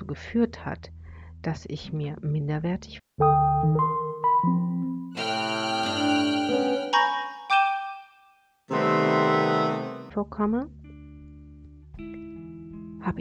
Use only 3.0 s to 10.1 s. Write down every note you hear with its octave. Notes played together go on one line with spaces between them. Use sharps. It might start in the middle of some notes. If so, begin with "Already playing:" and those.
D2 D3 A4 G5 D#6
D#3
A#4 C6
B5
F3 C4
A2 C3 G5 F6 F#6
G2 D4
B3 C#4
G#5 A#5 B5 C#6 G6 A#6
G5 D6 G6 D#7 E7 G7
C3 D#3 G3 A3 B3 C4